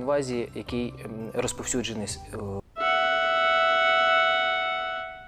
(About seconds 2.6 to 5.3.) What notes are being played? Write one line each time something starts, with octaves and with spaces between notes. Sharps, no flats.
E5 F#5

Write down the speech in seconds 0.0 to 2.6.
інвазії, який розповсюджений е,